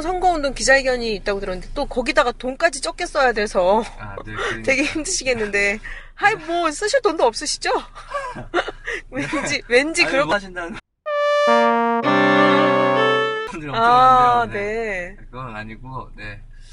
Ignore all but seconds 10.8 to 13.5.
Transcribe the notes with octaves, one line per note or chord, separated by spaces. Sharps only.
D5
A#3
C3 G3 D4 C#5
A4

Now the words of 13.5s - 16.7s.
엄청 아, 많은데요. 네. 그건 아니고, 네.